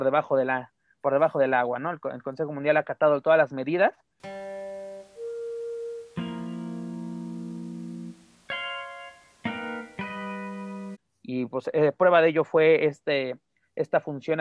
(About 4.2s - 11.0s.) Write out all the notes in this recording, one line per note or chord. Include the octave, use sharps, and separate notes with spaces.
G3
A#4
F3 A#3 E4 A#4
C#5 F5 C6
A#3 D#4 A#4 B4 G5
G3 B4 D#5